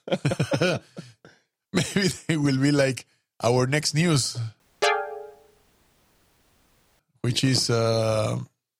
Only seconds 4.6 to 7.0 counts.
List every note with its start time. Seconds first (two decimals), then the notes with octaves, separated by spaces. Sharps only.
4.82 G#4 A4 D5 F5 G5 G#5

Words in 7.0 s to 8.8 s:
which is uh,